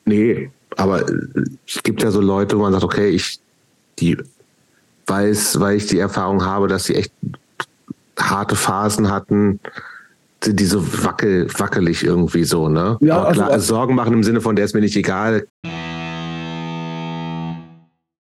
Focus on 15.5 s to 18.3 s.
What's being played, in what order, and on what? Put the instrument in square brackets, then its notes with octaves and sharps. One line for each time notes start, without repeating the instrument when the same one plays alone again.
[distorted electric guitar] E3 B3